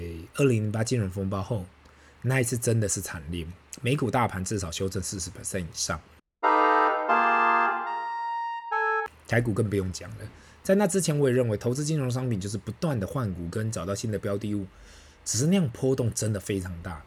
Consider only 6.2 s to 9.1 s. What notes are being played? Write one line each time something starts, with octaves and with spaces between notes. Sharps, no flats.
D#4 G4 A4 B4 F5 A#5
A#3 F4 G4 G#4 A5 C6
A#5
A4 G#5